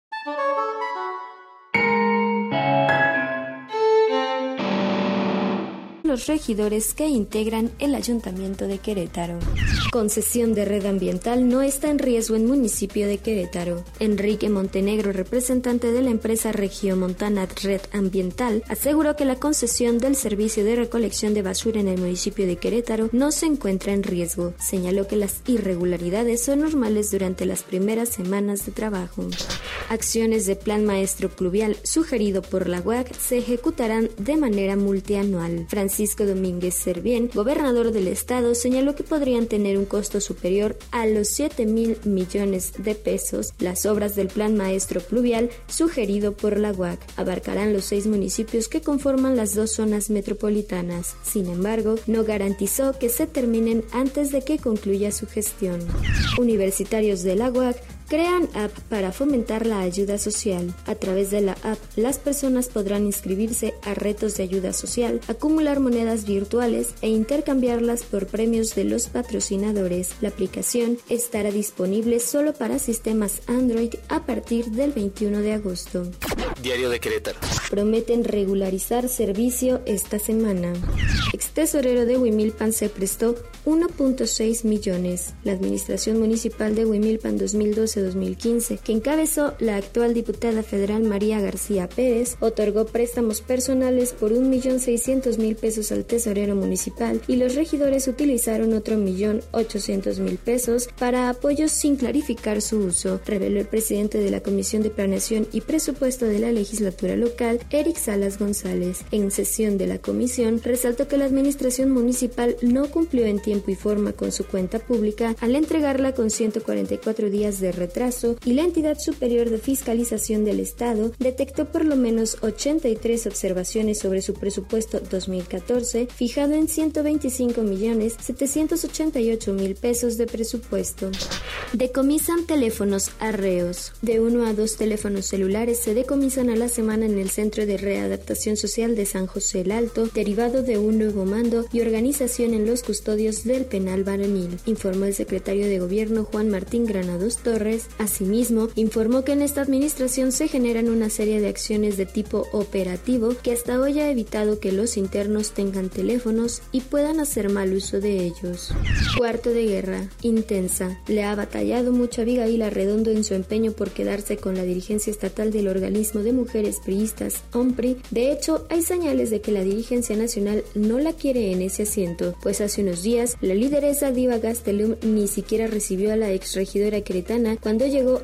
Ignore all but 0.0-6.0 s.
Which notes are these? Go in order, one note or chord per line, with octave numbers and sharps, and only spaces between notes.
A5
D4
C#5
A4
B5
F#4
G#3 A#4 C#7
C#3 C#4 E4 F#5
E5 G#6
C3
A4
C4
F#3 G3 A3 B3 D4 E4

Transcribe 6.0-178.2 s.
los regidores que integran el ayuntamiento de Querétaro. Concesión de red ambiental no está en riesgo en municipio de Querétaro. Enrique Montenegro, representante de la empresa Regiomontana Red Ambiental, aseguró que la concesión del servicio de recolección de basura en el municipio de Querétaro no se encuentra en riesgo. Señaló que las irregularidades son normales durante las primeras semanas de trabajo. Acciones de plan maestro pluvial sugerido por la UAC se ejecutarán de manera multianual. Francisco Domínguez Servién, gobernador del estado, señaló que podrían tener un costo superior a los 7 mil millones de pesos. Las obras del plan maestro pluvial sugerido por la UAC abarcarán los seis municipios que conforman las dos zonas metropolitanas sin embargo, no garantizó que se terminen antes de que concluya su gestión. Universitarios de la UAC crean app para fomentar la ayuda social. A través de la app, las personas podrán inscribirse a retos de ayuda social, acumular monedas virtuales e intercambiarlas por premios de los patrocinadores. La aplicación estará disponible solo para sistemas Android a partir del 21 de agosto. Diario de Querétaro. Prometen regularizar servicio esta semana. Ex tesorero de Huimilpan se prestó 1.6 millones. La Administración Municipal de Huimilpan 2012-2015, que encabezó la actual diputada federal María García Pérez, otorgó préstamos personales por 1.600.000 pesos al tesorero municipal y los regidores utilizaron otro 1.800.000 pesos para apoyos sin clarificar su uso, reveló el presidente de la Comisión de Planeación y Presupuesto de la legislatura local, Eric Salas González. En sesión de la comisión, resaltó que la administración municipal no cumplió en tiempo y forma con su cuenta pública al entregarla con 144 días de retraso y la entidad superior de fiscalización del Estado detectó por lo menos 83 observaciones sobre su presupuesto 2014 fijado en 125 millones 788 mil pesos de presupuesto. Decomisan teléfonos arreos. De uno a dos teléfonos celulares se decomisan a la semana en el Centro de Readaptación Social de San José el Alto, derivado de un nuevo mando y organización en los custodios del penal varonil, informó el secretario de Gobierno Juan Martín Granados Torres. Asimismo, informó que en esta administración se generan una serie de acciones de tipo operativo que hasta hoy ha evitado que los internos tengan teléfonos y puedan hacer mal uso de ellos. Cuarto de guerra, intensa. Le ha batallado mucho a Abigail Arredondo en su empeño por quedarse con la dirigencia estatal del organismo de Mujeres Priistas, OMPRI, de hecho, hay señales de que la dirigencia nacional no la quiere en ese asiento, pues hace unos días la lideresa Diva Gastelum ni siquiera recibió a la exregidora queretana cuando llegó